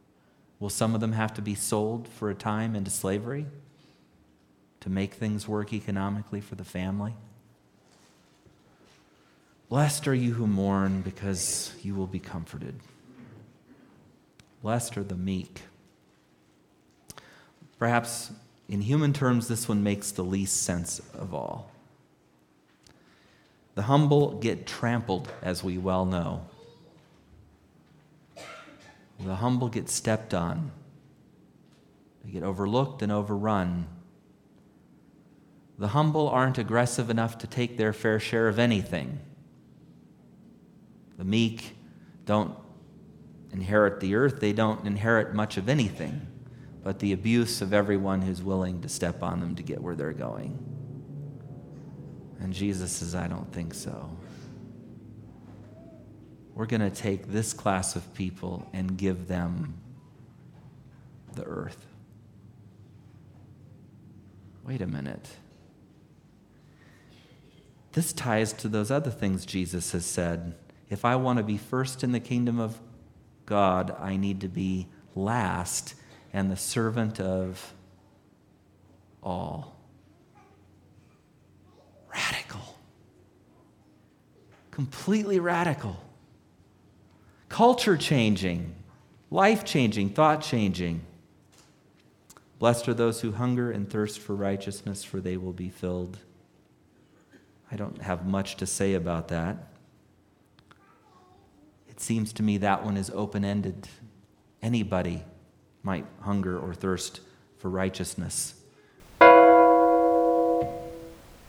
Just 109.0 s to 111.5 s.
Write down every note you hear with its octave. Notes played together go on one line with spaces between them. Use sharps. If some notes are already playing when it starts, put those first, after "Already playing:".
E4 B4 C#5 F5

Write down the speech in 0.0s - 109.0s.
Will some of them have to be sold for a time into slavery to make things work economically for the family? Blessed are you who mourn because you will be comforted. Blessed are the meek Perhaps in human terms, this one makes the least sense of all. The humble get trampled, as we well know. The humble get stepped on, they get overlooked and overrun. The humble aren't aggressive enough to take their fair share of anything. The meek don't inherit the earth, they don't inherit much of anything but the abuse of everyone who's willing to step on them to get where they're going. And Jesus says, I don't think so. We're going to take this class of people and give them the earth. Wait a minute. This ties to those other things Jesus has said. If I want to be first in the kingdom of God, I need to be last and the servant of all. Radical. Completely radical. Culture changing, life changing, thought changing. Blessed are those who hunger and thirst for righteousness, for they will be filled. I don't have much to say about that. It seems to me that one is open ended. Anybody might hunger or thirst for righteousness